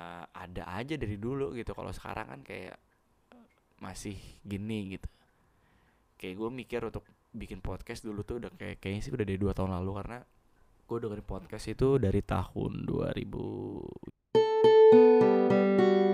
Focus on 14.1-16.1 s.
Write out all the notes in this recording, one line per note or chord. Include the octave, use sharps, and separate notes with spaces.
A4
A4
B3
G3
G3
F#4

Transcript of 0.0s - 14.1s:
ada aja dari dulu gitu. Kalau sekarang kan kayak masih gini gitu. Kayak gue mikir untuk bikin podcast dulu tuh udah kayak kayaknya sih udah dari dua tahun lalu. Karena gue dengerin podcast itu dari tahun 2000